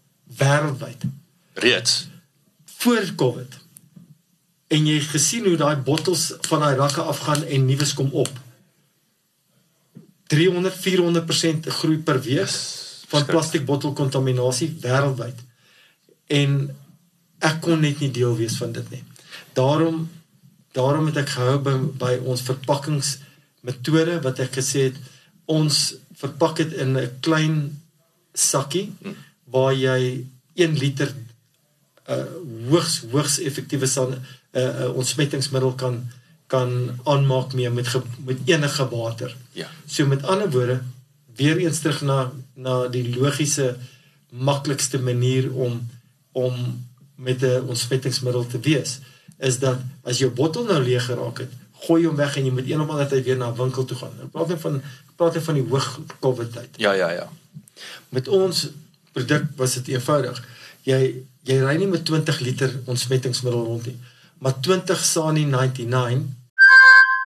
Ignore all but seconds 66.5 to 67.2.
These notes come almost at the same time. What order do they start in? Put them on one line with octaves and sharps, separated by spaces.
G6 G#6 C6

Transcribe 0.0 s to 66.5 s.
wêreldwyd reeds voor COVID en jy gesien hoe daai bottels van daai rakke afgaan en nuus kom op. 300 400% groei per week van plastiek bottel kontaminasie wêreldwyd. En ek kon net nie deel wees van dit nie. Daarom daarom het ek gehou by, by ons verpakkingsmetode wat ek gesê het ons verpak dit in 'n klein sakkie hm. waar jy 1 liter uh hoogs hoogs effektiewe san 'n uh, uh, ontsmettingsmiddel kan kan aanmaak mee met ge, met enige water. Ja. So met ander woorde weer eens terug na na die logiese maklikste manier om om met 'n ontsmettingsmiddel te wees is dat as jou bottel nou leeg geraak het, gooi hom weg en jy moet een of ander tyd weer na 'n winkel toe gaan. Ek praat net van praat net van die hoë COVID tyd. Ja, ja, ja. Met ons produk was dit eenvoudig. Jy jy ry nie met 20 liter ontsmettingsmiddel rond nie, maar 20 Sani 99